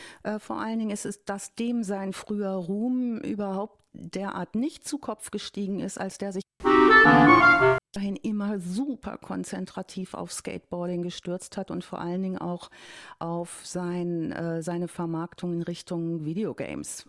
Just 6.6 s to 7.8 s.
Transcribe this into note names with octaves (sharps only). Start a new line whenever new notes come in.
C4 D#4 F#4 G4
A4
D3 E3 A#3 B3 C#4 D4
A2 F4 C#6
F5
C3